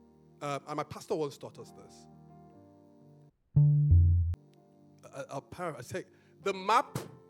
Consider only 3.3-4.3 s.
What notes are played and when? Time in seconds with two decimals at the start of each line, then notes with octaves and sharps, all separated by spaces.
3.56 D3
3.90 F2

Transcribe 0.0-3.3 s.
uh, and my pastor once taught us this.